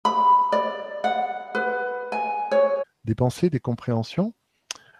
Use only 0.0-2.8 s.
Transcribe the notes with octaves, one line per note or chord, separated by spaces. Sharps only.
B5
D5
F#5
B4
G#5
C#5